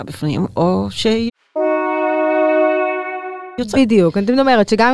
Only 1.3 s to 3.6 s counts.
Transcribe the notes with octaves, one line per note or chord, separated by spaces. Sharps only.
D#4 F#4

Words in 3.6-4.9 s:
יוצאת. בדיוק, אני תמיד אומרת שגם